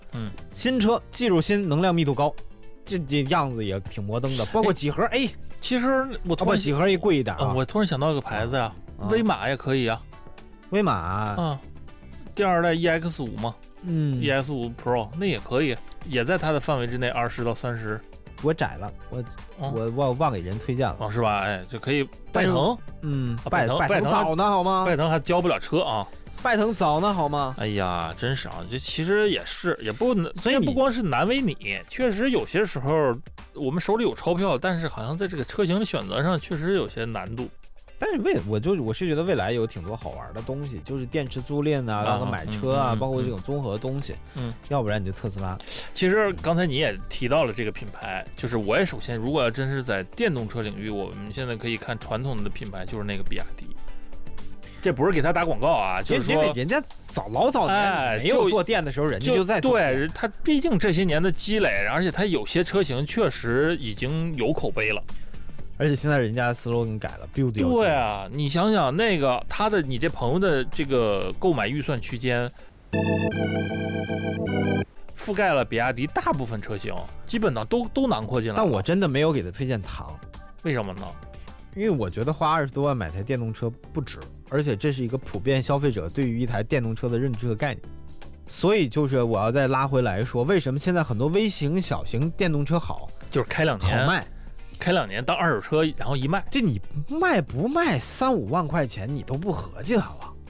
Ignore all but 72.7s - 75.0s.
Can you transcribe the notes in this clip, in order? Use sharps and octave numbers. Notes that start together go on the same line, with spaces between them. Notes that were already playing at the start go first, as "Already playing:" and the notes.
G2 E3 A3 A5
G2 E3 A3 G5
F#5
G5
G2 E3 A3
G2 E3 A3
G2 D#3 G3 B3 F#5
G5